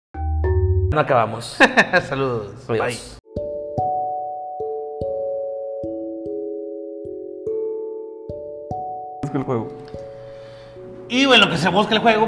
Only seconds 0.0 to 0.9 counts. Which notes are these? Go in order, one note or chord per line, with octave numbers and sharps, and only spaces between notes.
D#2
F#2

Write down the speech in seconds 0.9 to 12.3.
no acabamos. Saludos. Adiós. Bye. el juego. Y bueno, que se busca el juego,